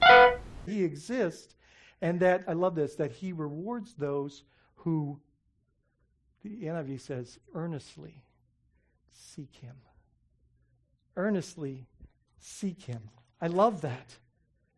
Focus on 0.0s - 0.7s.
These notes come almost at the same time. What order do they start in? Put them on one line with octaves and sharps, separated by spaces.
F5 F#5 B4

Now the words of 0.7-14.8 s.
he exists and that, I love this, that he rewards those who, the NIV says, earnestly seek him. Earnestly seek him. I love that.